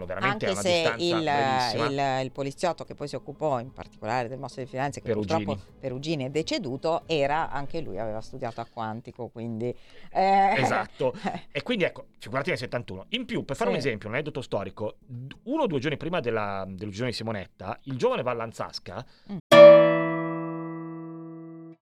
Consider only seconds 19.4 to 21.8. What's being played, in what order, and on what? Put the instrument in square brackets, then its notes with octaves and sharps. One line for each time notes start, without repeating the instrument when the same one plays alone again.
[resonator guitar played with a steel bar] E3 A#3 D5 E5